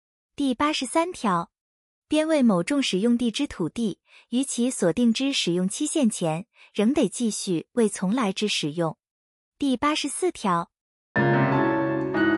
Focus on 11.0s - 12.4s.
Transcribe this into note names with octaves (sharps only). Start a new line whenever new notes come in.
A#2 C#3 G#3 A6
C3
C#4 E4 F#4 A5
G#2 E4 F#6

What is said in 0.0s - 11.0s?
第八十三条，编为某种使用地之土地，于其所定之使用期限前，仍得继续为从来之使用。第八十四条，